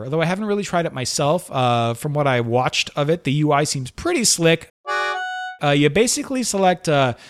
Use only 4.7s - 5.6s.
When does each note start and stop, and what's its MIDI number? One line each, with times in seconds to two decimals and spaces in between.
4.87 5.12 66
4.87 5.12 68
4.87 5.12 74
5.15 5.50 78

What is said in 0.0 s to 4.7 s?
Although I haven't really tried it myself, uh, from what I watched of it, the UI seems pretty slick.